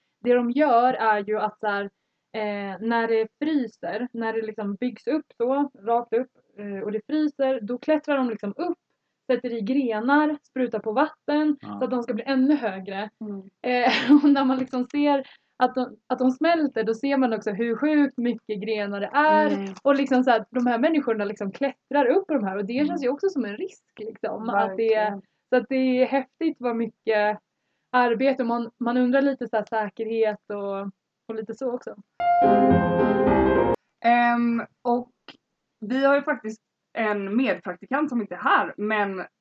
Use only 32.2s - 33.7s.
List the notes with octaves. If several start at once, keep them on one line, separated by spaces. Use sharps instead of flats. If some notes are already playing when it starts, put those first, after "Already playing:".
Already playing: F5
C3 G#3 C4
F2 C5
C3 G#3 C4
C2 G#4
C5
A#2 A#3 A#4